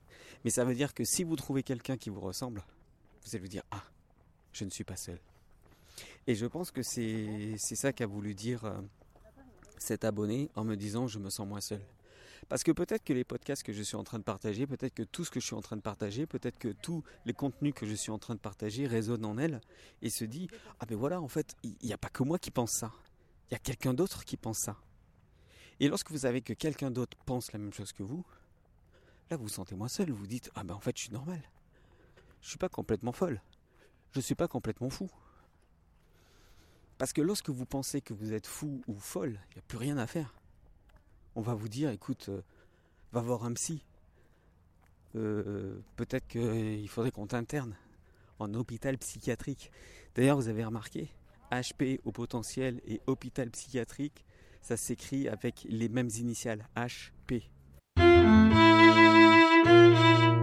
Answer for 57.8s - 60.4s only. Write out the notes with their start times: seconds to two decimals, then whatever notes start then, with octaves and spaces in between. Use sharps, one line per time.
57.96 F2 F4
58.15 F2
58.25 A3
58.35 F2
58.53 A2 E4
59.65 A#2 F4
59.94 E4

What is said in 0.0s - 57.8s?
Mais ça veut dire que si vous trouvez quelqu'un qui vous ressemble, vous allez vous dire Ah, je ne suis pas seul. Et je pense que c'est ça qu'a voulu dire euh, cet abonné en me disant Je me sens moins seul. Parce que peut-être que les podcasts que je suis en train de partager, peut-être que tout ce que je suis en train de partager, peut-être que tous les contenus que je suis en train de partager résonnent en elle et se dit Ah ben voilà, en fait, il n'y a pas que moi qui pense ça. Il y a quelqu'un d'autre qui pense ça. Et lorsque vous savez que quelqu'un d'autre pense la même chose que vous, là vous vous sentez moins seul. Vous dites Ah ben en fait, je suis normal. Je suis pas complètement folle. Je ne suis pas complètement fou. Parce que lorsque vous pensez que vous êtes fou ou folle, il n'y a plus rien à faire on va vous dire, écoute, euh, va voir un psy. Euh, peut-être qu'il faudrait qu'on t'interne en hôpital psychiatrique. D'ailleurs, vous avez remarqué, HP au potentiel et hôpital psychiatrique, ça s'écrit avec les mêmes initiales, HP.